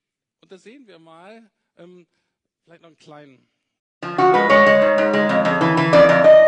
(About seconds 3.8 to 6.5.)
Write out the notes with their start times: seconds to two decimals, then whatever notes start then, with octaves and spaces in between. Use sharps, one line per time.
4.02 F3
4.18 F3 F#4
4.34 G#3 B4
4.49 G#3 C#5
4.66 G#3
4.82 G#2
4.98 G#2
5.13 G#3
5.29 F2
5.45 F2
5.61 E3
5.77 E3
5.93 F2 D5
6.09 F2
6.24 D#5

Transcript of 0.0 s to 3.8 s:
und da sehen wir mal, ähm, vielleicht noch einen kleinen,